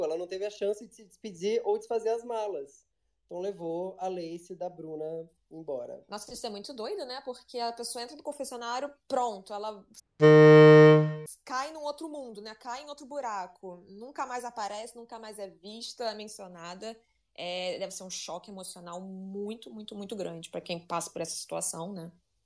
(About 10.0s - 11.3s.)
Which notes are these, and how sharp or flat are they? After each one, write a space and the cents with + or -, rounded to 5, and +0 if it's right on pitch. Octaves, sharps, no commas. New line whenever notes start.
D#3 -25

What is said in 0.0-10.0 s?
Ela não teve a chance de se despedir ou de fazer as malas. Então levou a Lace da Bruna embora. Nossa, isso é muito doido, né? Porque a pessoa entra no confessionário, pronto, ela